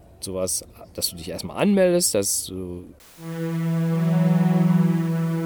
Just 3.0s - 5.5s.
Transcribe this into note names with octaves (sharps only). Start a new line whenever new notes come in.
E3
F#3
E3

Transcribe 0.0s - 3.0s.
sowas, dass du dich erstmal anmeldest, dass du